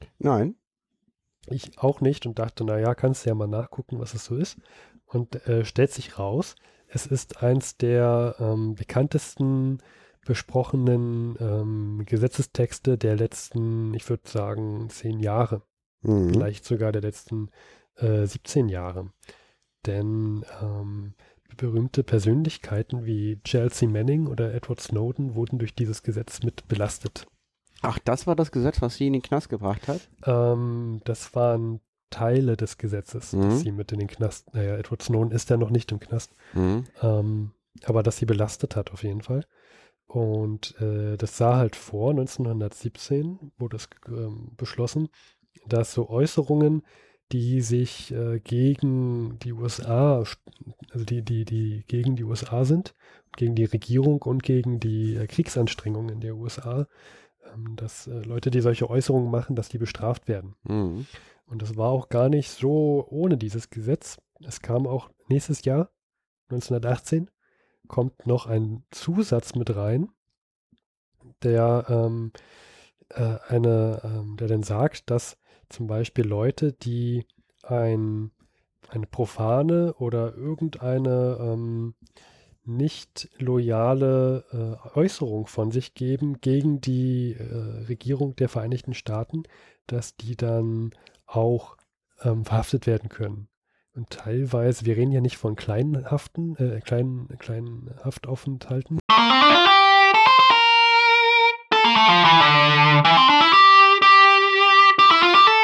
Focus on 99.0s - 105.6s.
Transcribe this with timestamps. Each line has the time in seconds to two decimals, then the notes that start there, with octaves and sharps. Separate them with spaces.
99.10 A3
99.18 A#3
99.30 C4
99.42 D4
99.50 E4
99.55 F4
99.66 G4
100.14 A4
100.27 C5
100.39 C5
100.51 A#4
101.72 A4
101.84 A#3
101.96 A3
102.09 F3
102.25 E3
102.41 D3
103.05 E3
103.17 C4
103.29 D4
103.41 E4
103.53 G4
104.02 G4
104.99 G4
105.11 E4
105.23 F4
105.35 G4
105.47 A4